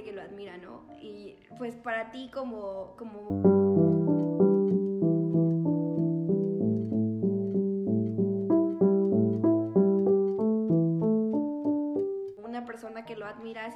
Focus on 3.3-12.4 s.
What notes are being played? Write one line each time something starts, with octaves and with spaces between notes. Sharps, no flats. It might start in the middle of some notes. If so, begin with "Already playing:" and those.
Already playing: G2
G3
E3
D4
G3
G3
E3
E3
D4
E3
G3
A2
A2
G3
G3
A2
G3
E4
G3
A2
E4
G3
G4
A3
E3
A3
D4
D4
G4